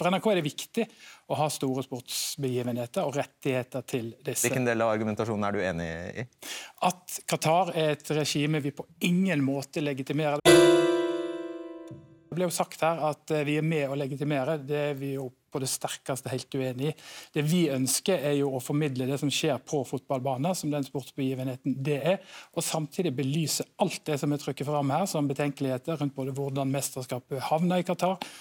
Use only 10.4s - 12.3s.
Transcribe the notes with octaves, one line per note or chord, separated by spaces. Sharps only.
E4 F4 B4 C5 D5